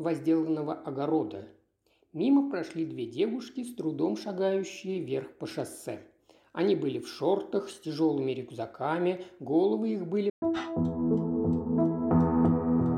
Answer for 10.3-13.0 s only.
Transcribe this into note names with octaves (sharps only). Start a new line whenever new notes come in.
E4
E2
A3
E2
E4
E2
E2
B2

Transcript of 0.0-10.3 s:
возделанного огорода– Мимо прошли две девушки, с трудом шагающие вверх по шоссе. Они были в шортах с тяжелыми рюкзаками, головы их были